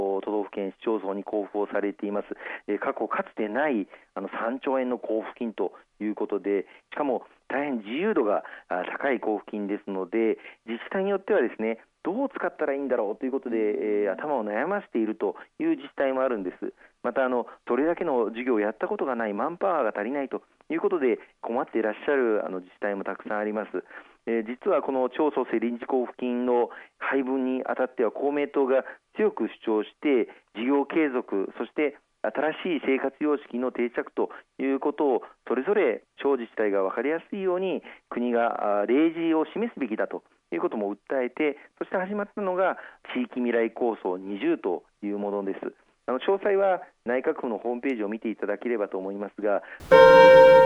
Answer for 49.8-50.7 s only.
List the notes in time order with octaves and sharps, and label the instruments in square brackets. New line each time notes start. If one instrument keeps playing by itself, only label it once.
[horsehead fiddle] A#4 [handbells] C5